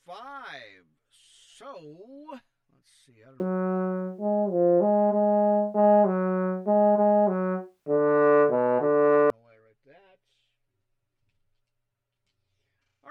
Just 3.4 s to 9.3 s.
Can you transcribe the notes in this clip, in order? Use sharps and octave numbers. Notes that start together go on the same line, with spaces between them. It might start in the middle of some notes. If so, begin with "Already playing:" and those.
Already playing: F#3
G#3
F3
G#3
G#3
G#3
F#3
G#3
G#3
F#3
D3
B2
D3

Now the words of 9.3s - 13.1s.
know why I wrote that. All